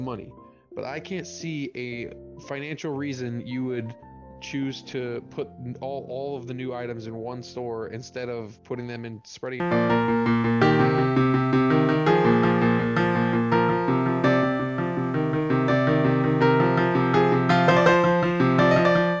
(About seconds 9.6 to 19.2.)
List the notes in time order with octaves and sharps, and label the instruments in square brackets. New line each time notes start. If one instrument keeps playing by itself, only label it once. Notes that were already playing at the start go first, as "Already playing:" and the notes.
Already playing: [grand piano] F3
A#2 D5
A#2 A#4
A#2
A#2
A#2
D#3 G4
C3
C3
C3
C3
C3
D#3
D#3
F3 G#4
A#2
F3
A#2
A#2
F3
A#2
A#2
F3 A#4
F3
C3
F3
C3 D5
C3
C3
F3
C3
D#3
D#3
C3
C3 D5
D#3
C3
D#3
C3 A#4
F3
F3
C3
F3 G#4
C3
F3 F4
F3 C5
D5
F3 C5
F3
F3
C3
F3 D5
D#5
F3
D5
F3